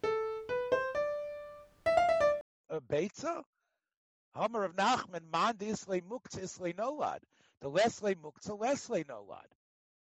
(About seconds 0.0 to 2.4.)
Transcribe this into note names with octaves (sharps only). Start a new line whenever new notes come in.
A4
B4
C5
D5
E5
F5
E5
D5